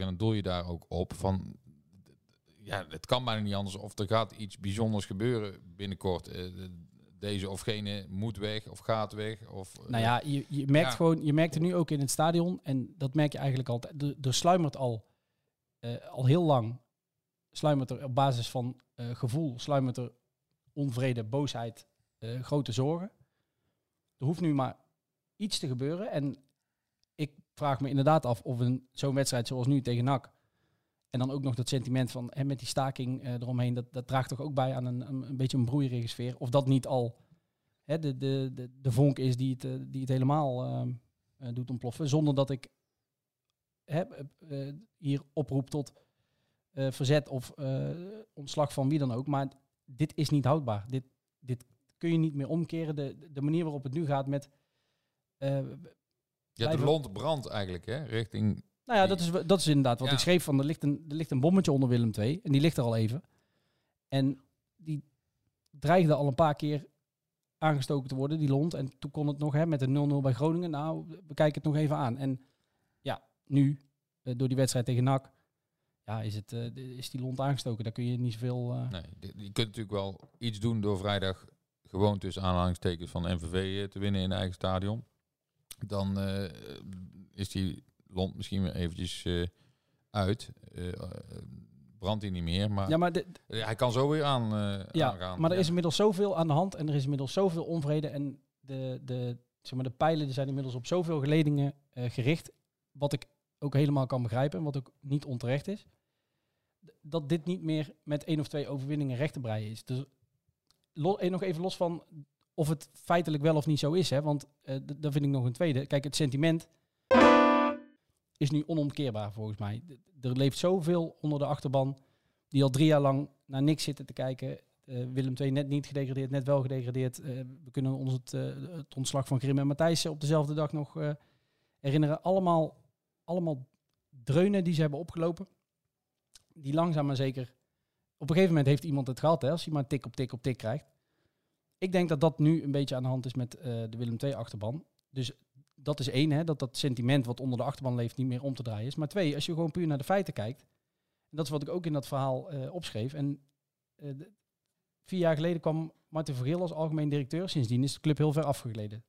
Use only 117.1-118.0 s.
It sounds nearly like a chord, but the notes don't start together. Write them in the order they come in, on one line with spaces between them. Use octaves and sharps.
C5 B3 E4 D4 B4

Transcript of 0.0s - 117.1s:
En dan doel je daar ook op van... Ja, het kan bijna niet anders. Of er gaat iets bijzonders gebeuren binnenkort. Eh, Deze of gene moet weg of gaat weg. Of, eh, Nou ja, je, je merkt Ja. gewoon, je merkt er nu ook in het stadion, en dat merk je eigenlijk altijd. Er, er sluimert al, eh, al heel lang, sluimert er op basis van gevoel, sluimert er onvrede, boosheid, grote zorgen. Er hoeft nu maar iets te gebeuren. En ik vraag me inderdaad af of een zo'n wedstrijd zoals nu tegen NAC. En dan ook nog dat sentiment van hè, met die staking eh, eromheen, dat, dat draagt toch ook bij aan een, een, beetje een broeierige sfeer. Of dat niet al hè, de, de, de, de vonk is die het, eh, die het helemaal eh, doet ontploffen. Zonder dat ik hè, hier oproep tot verzet of ontslag van wie dan ook. Maar dit is niet houdbaar. Dit, dit kun je niet meer omkeren. De, de manier waarop het nu gaat met... eh, ja, de lont brandt eigenlijk, hè? Richting... nou ja, dat is, dat is inderdaad wat Ja. ik schreef. Van, er, ligt een, er ligt een bommetje onder Willem II. En die ligt er al even. En die dreigde al een paar keer aangestoken te worden, die lont. En toen kon het nog hè, met een 0-0 bij Groningen. Nou, we kijken het nog even aan. En ja, nu, eh, door die wedstrijd tegen NAC... ja, is, het, eh, is die lont aangestoken. Daar kun je niet zoveel... Nee, je kunt natuurlijk wel iets doen door vrijdag gewoon tussen aanhalingstekens van NVV te winnen in eigen stadion. Dan eh, is die lont misschien weer eventjes eh, uit. Eh, brandt hij niet meer, maar ja, maar de, hij kan zo weer aan, Ja, aangaan. maar er Ja. is inmiddels zoveel aan de hand en er is inmiddels zoveel onvrede. En de, de, zeg maar, de pijlen die zijn inmiddels op zoveel geledingen gericht. Wat ik ook helemaal kan begrijpen en wat ook niet onterecht is. Dat dit niet meer met één of twee overwinningen recht te breien is. Dus nog even los van of het feitelijk wel of niet zo is. Hè, want dat vind ik nog een tweede. Kijk, het sentiment